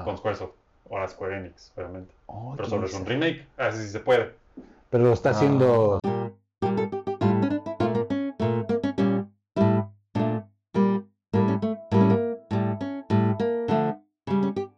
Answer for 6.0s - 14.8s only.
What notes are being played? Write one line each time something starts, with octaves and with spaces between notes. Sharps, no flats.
A#2 G3 G4
A#2 G3 G4
A4
G4
G4
A2 G3 F4
C#4
D4
E4
A#2 A3 F4
A#3
C#4
A#2 A3
A#3
C#4
A#2 G3 C#4
A2 G3 E4
A#2 A3 D4
A#2 G3 A#3
A2 G3 A#3
C#4
A3
A2 G3 A#3
C#4
A#3
A2 G3
C#4
A2 G3
A#3
D3 F3 A3
C#3 G3
C#4
G4